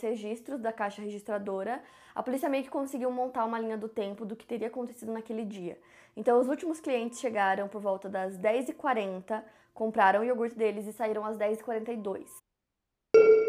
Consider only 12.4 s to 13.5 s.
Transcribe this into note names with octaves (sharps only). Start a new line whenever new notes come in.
A4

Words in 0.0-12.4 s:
registros da caixa registradora, a polícia meio que conseguiu montar uma linha do tempo do que teria acontecido naquele dia. Então, os últimos clientes chegaram por volta das 10h40, compraram o iogurte deles e saíram às 10h42.